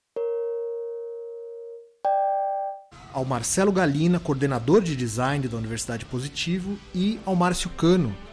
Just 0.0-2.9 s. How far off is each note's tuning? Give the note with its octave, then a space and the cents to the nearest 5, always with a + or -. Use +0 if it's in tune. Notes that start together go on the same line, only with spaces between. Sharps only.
A#4 +0 C#5 +0
D5 +10 G5 +0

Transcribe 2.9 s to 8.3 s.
ao Marcelo Galina, coordenador de design da Universidade Positivo, e ao Márcio Cano,